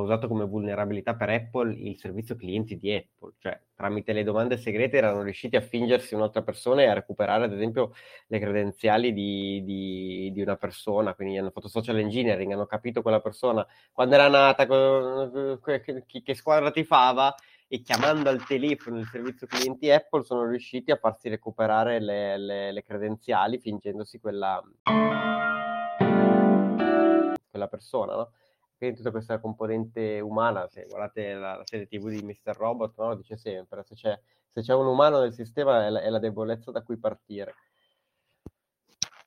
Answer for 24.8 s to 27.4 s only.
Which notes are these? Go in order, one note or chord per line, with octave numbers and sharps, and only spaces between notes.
D3 A3 E5 C6 C#6
D#5 F5
G3 A3 B3 D4 F4
D4 E4 F#4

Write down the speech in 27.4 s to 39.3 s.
quella persona, no? Quindi tutta questa componente umana, se guardate la, la serie TV di Mr. Robot, no? dice sempre, se c'è, se c'è, un umano nel sistema è la, è la debolezza da cui partire.